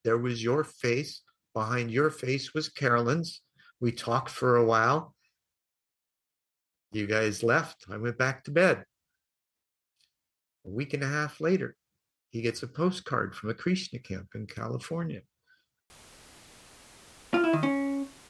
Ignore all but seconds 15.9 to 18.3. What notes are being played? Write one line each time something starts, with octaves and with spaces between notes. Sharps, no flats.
F4
E4
D#3
C#4